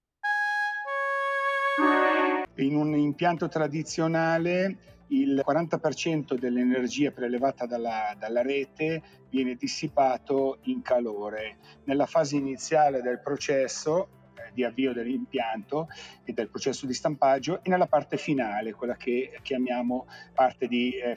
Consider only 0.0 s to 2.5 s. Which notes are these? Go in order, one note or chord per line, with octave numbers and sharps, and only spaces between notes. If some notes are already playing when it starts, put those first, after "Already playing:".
G#5
C#5
D4 D#4 F#4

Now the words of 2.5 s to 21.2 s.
In un impianto tradizionale il 40% dell'energia prelevata dalla, dalla, rete viene dissipato in calore. Nella fase iniziale del processo di avvio dell'impianto e del processo di stampaggio e nella parte finale, quella che chiamiamo parte di eh,